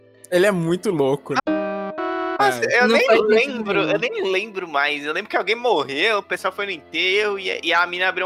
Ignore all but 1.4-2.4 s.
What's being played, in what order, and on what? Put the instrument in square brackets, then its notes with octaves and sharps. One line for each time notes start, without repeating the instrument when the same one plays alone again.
[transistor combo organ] G3 [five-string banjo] D#4
[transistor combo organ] E4 F#4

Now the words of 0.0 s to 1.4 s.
Ele é muito louco, né?